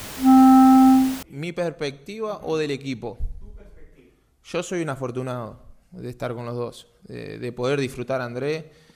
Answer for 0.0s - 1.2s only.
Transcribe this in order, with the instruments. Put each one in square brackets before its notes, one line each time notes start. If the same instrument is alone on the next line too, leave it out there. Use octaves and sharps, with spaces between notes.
[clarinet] C4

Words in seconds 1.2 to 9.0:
¿Mi perspectiva o del equipo? Yo soy un afortunado de estar con los dos, de, de poder disfrutar a André,